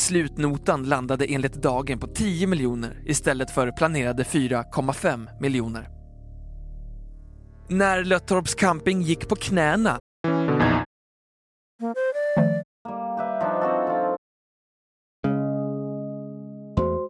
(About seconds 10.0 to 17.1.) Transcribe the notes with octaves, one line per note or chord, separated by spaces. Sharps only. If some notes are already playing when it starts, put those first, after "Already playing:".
E3 C#4
B2 D3
A#1 E2 D#4 G#6
A#3
C5
D5
D#3 F3 A3
G3 A#3
G4 B4 E5
F3 D4 D#4
C4 F#4 A4
F3 F4
C#3 G#3
E2 A3 F#4 C5 C6